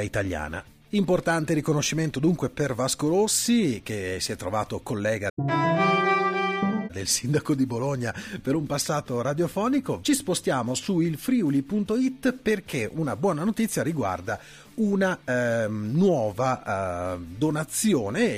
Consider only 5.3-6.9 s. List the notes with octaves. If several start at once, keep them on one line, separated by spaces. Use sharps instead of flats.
C#3
D3 E4
E3
F#3 G4
G4
G4
G3
A3